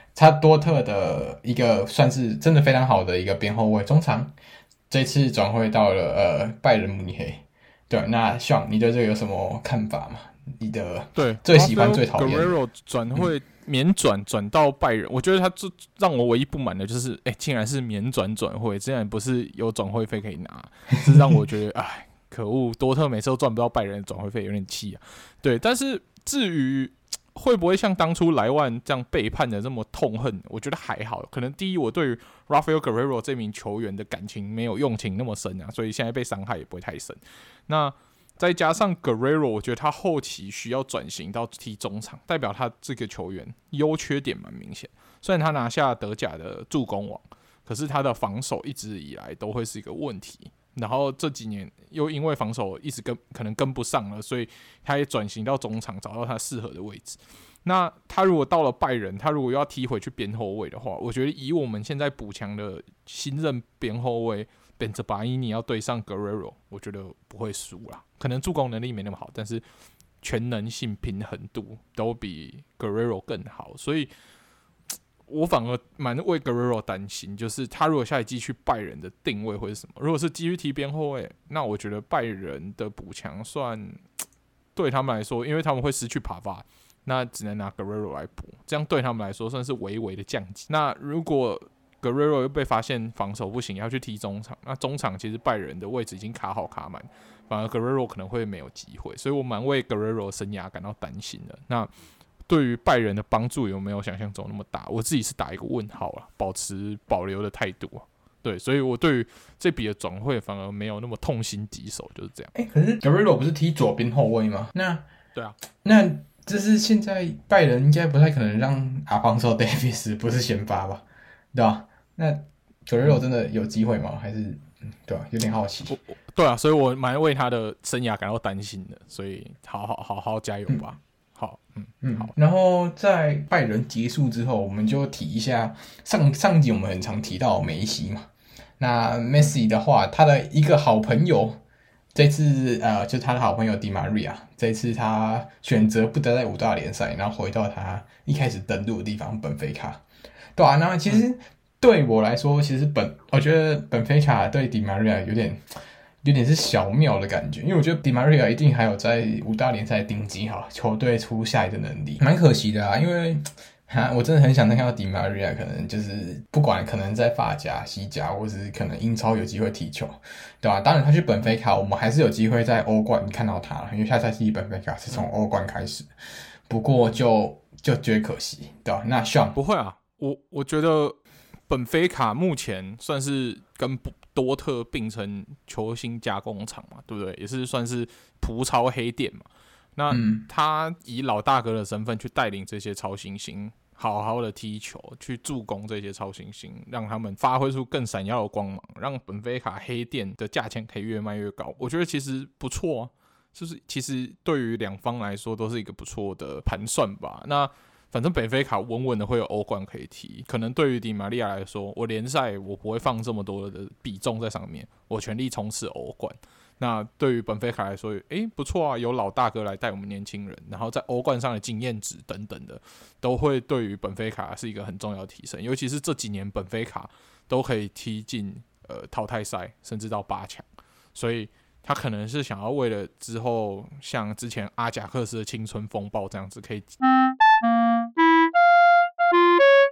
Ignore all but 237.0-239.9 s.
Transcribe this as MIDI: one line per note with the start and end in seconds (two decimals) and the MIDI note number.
237.02 237.27 60
237.41 237.56 81
237.63 238.03 58
238.18 238.45 64
238.55 239.03 77
239.20 239.29 77
239.32 239.57 65
239.60 239.84 73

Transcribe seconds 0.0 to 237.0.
他多特的一个算是真的非常好的一个边后卫中场，这次转会到了呃拜仁慕尼黑。对，那上你对这个有什么看法吗？你的对最喜欢最讨厌 Guerrero 转会免转转到拜仁，我觉得他最 让我唯一不满的就是，哎，竟然是免转转会，竟然不是有转会费可以拿，这让我觉得哎。可恶，多特每次都赚不到拜仁的转会费，有点气啊。对，但是至于会不会像当初莱万这样背叛的这么痛恨？我觉得还好，可能第一，我对于 Rafael Guerrero 这名球员的感情没有用情那么深啊，所以现在被伤害也不会太深。那 再加上 Guerrero，我觉得他后期需要转型到踢中场，代表他这个球员优缺点蛮明显。虽然他拿下德甲的助攻王，可是他的防守一直以来都会是一个问题。然后这几年又因为防守一直跟可能跟不上了，所以他也转型到中场，找到他适合的位置。那他如果到了拜仁，他如果要踢回去边后卫的话，我觉得以我们现在补强的新任边后卫 本泽巴伊尼要对上 Guerrero，我觉得不会输啦。可能助攻能力没那么好，但是 全能性、平衡度都比 Guerrero 更好，所以。我反而蛮为 Guerrero 担心，就是他如果下一季去拜仁的定位会是什么？如果是继续踢边后卫，那我觉得拜仁的补强算对他们来说，因为他们会失去帕巴，那只能拿 Guerrero 来补，这样对他们来说算是微微的降级。那如果 Guerrero 又被发现防守不行，要去踢中场，那中场其实拜仁的位置已经卡好卡满，反而 Guerrero 可能会没有机会，所以我蛮为 Guerrero 生涯感到担心的。那对于拜仁的帮助有没有想象中那么大？我自己是打一个问号啊，保持保留的态度啊。对，所以我对于这笔的转会反而没有那么痛心疾首，就是这样。哎，可是 Guerrero 不是踢左边后卫吗？那对啊，那这是现在拜仁应该不太可能让阿方索·戴维斯不是先发吧？对吧？那 Guerrero 真的有机会吗？还是对吧？有点好奇。对啊，所以我蛮为他的生涯感到担心的。所以好好好好加油吧。嗯好，嗯嗯好。然后在拜仁结束之后，我们就提一下上上集我们很常提到梅西嘛。那梅西的话，他的一个好朋友，这次呃，就是他的好朋友迪玛瑞亚，这次他选择不得在五大联赛，然后回到他一开始登陆的地方本菲卡。对啊，那其实对我来说，其实本我觉得本菲卡对迪玛瑞亚有点。有点是小妙的感觉，因为我觉得迪玛利亚一定还有在五大联赛顶级哈球队出赛的能力，蛮可惜的啊。因为哈，我真的很想看到迪玛利亚，可能就是不管可能在法甲、西甲，或者是可能英超有机会踢球，对吧、啊？当然他去本菲卡，我们还是有机会在欧冠看到他，因为下赛季本菲卡是从欧冠开始。不过就就觉得可惜，对吧、啊？那 Sean 不会啊，我我觉得 本菲卡目前算是跟不。多特并成球星加工厂嘛，对不对？也是算是葡超黑店嘛。那他以老大哥的身份去带领这些超新星，好好的踢球，去助攻这些超新星，让他们发挥出更闪耀的光芒，让本菲卡黑店的价钱可以越卖越高。我觉得其实不错啊，就是其实对于两方来说都是一个不错的盘算吧。那。反正本菲卡稳稳的会有欧冠可以踢，可能对于迪玛利亚来说，我联赛我不会放这么多的比重在上面，我全力冲刺欧冠。那对于本菲卡来说，诶、不错啊，有老大哥来带我们年轻人，然后在欧冠上的经验值等等的，都会对于本菲卡是一个很重要的提升。尤其是这几年本菲卡都可以踢进呃淘汰赛，甚至到八强，所以他可能是想要为了之后像之前阿贾克斯的青春风暴这样子，可以